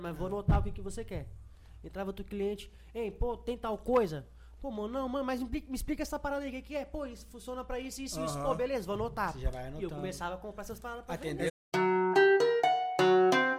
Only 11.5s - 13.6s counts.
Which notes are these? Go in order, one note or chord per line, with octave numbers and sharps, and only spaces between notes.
F#3
G4
A#4
F#5
F#3
C4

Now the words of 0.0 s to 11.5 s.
Mas vou anotar o que, que você quer. Entrava outro cliente, hein, pô, tem tal coisa? Pô, mano, não, mano, mas me, explica- me explica essa parada aí, o que, que é? Pô, isso funciona pra isso, isso, isso. Aham. Pô, beleza, vou anotar. Você já vai E eu começava a comprar essas paradas pra Atender vender.